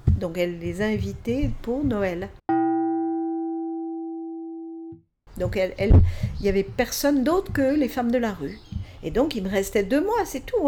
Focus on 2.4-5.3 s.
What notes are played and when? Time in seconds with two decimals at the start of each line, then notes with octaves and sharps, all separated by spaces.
2.49 E4 G5